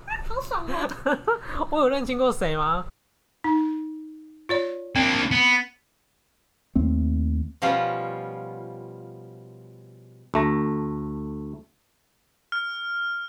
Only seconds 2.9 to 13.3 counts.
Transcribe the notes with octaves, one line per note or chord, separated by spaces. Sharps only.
D#4
F4 C#5 D5
A#3 C4 D4
B3
D#2 A3 C4
B2 F3 G3 C#4 F4
D2 A3 A#5
F6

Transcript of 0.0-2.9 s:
好爽哦！我有认清过谁吗？